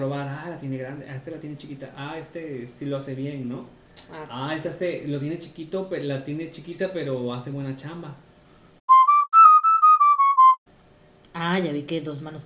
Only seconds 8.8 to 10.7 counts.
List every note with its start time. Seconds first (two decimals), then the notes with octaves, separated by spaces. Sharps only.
8.89 C6
9.07 D6
9.33 E6
9.44 D#6
9.63 E6
9.82 D#6
10.00 D6
10.18 C#6
10.37 C6